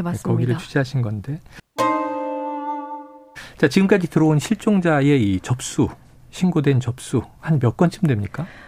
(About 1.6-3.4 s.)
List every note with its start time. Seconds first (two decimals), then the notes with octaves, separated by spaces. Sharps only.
1.79 D4 D#4 C5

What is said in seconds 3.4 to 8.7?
자, 지금까지 들어온 실종자의 이 접수, 신고된 접수 한몇 건쯤 됩니까?